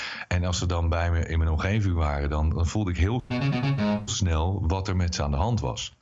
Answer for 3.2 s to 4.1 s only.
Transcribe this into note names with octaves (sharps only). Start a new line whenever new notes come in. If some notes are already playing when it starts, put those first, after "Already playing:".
B2
C#3
B2
C#3
G#2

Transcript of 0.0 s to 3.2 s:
En als ze dan bij me in mijn omgeving waren, dan, dan voelde ik heel